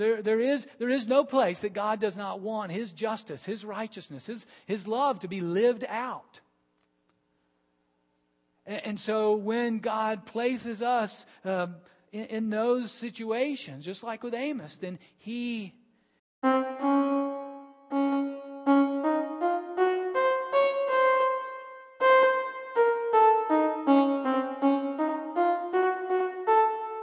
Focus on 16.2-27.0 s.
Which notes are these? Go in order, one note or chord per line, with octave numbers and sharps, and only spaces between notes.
C4
C#4
C#4
C#4
D#4
F4
F#4
C5
C#5
C5
C5
A#4
A4
D#4
C#4
C4
C#4
D#4
F4
F#4
F#4
A4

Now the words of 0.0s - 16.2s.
There, there, is, there is no place that God does not want His justice, His righteousness, His, His love to be lived out. And, and so when God places us um, in, in those situations, just like with Amos, then He